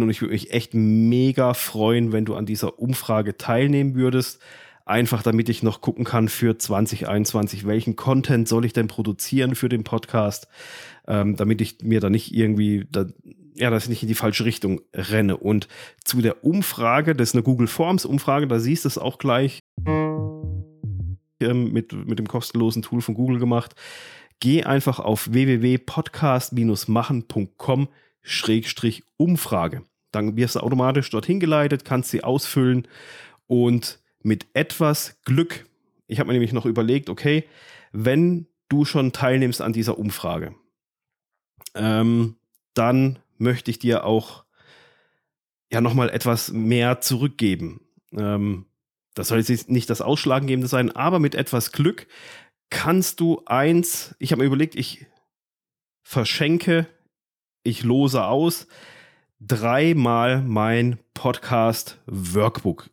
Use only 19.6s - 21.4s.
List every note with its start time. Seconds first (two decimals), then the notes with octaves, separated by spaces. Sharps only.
19.78 E2
19.86 F#2 D#3
20.18 G#2
20.43 E2
20.51 F#2
20.84 G#2
20.92 F#2
21.00 E2
21.08 F#2